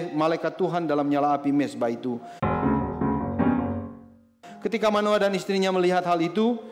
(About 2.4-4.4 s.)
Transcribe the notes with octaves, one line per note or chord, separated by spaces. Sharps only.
E1
D2 C#3
E1
D2 C#3
F#1
E2 B2 G3 C#4
F#1